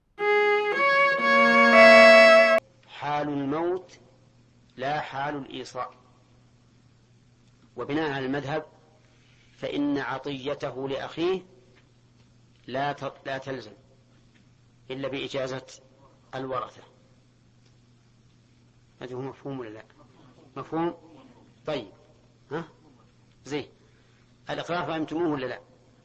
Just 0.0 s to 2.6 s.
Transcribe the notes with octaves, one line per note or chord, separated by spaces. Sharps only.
G#4
C#5
A#3 C#5
E5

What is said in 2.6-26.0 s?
حال الموت لا حال الإيصاء. وبناء على المذهب فإن عطيته لأخيه لا لا تلزم إلا بإجازة الورثة. هذا هو مفهوم ولا لا؟ مفهوم؟ طيب. ها؟ زين. الإقرار فهمتموه ولا لا؟